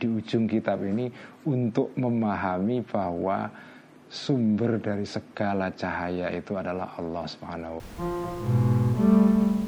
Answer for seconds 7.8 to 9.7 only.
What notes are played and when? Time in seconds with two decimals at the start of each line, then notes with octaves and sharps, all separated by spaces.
7.98 F3
8.40 G#2 B2
8.95 G3 A3